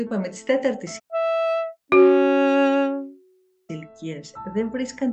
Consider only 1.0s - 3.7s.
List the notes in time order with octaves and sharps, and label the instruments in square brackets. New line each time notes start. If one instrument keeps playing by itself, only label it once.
[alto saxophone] E5
[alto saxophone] C#4 [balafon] F#4